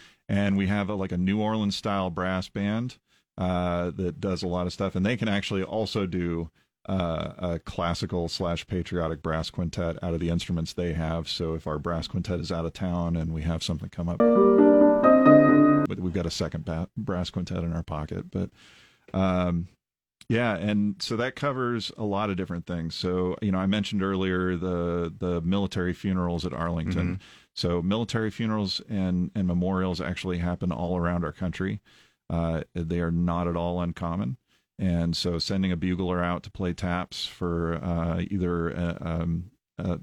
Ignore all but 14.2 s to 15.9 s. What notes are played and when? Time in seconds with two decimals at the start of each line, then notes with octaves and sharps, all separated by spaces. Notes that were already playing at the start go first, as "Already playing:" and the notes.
Already playing: A#3 D5 D6
14.35 G3
14.58 D4
14.81 D4
15.03 C4 D#5 D#6
15.26 D3 D#5 D#6
15.49 D3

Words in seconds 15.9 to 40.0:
but we've got a second ba- brass quintet in our pocket, but. Um, yeah, and so that covers a lot of different things. So, you know, I mentioned earlier the the military funerals at Arlington. So, military funerals and and memorials actually happen all around our country. Uh, they are not at all uncommon. And so, sending a bugler out to play taps for uh, either, uh, um, uh,